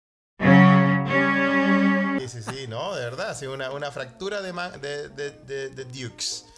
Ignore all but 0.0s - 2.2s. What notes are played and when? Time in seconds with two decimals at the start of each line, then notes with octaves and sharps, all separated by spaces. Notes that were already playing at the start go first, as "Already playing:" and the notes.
0.39 C#3 F#3 C#4
1.08 G3 C#4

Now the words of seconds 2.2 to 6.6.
sí, sí, no, de verdad, sí, una, una fractura de, ma- de, de, de, de Dukes.